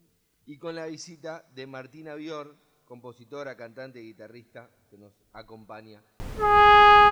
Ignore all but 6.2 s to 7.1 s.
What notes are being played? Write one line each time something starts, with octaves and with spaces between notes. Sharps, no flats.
G#4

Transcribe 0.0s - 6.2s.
Y con la visita de Martina Bior, compositora, cantante y guitarrista, que nos acompaña